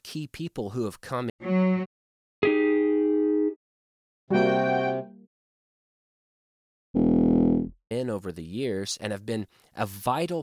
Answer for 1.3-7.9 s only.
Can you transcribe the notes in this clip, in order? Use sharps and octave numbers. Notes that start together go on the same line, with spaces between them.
F#3
D#4 G4 G#4
C3 G3 A#3 F#4 G5
E1